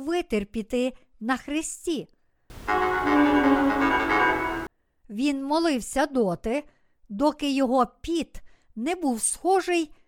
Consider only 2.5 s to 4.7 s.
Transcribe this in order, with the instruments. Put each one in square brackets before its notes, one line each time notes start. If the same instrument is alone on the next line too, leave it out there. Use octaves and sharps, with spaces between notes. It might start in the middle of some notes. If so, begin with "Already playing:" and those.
[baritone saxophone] G#2 [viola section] F#4
[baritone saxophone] G#2
F#2
[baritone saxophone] G#2 [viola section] D4
[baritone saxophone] B2
C#3
B2
[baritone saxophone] G#2 [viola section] C#4
[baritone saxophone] F#2
G#2
[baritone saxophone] A2 [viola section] E4
[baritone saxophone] B2
A2
G#2
B2